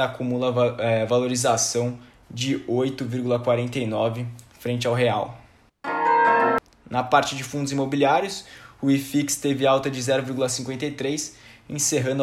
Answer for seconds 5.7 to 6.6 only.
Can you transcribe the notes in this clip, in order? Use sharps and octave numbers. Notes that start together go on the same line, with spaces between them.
D#3 F3 C#4
B4 C5
A#2 A3 C5 A5
B2 C4 F4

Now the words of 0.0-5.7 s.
acumula é, valorização de 8,49 frente ao real.